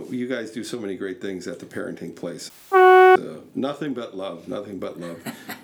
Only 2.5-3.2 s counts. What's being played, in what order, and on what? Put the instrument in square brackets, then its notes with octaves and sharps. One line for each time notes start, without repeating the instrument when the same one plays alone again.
[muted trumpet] F#4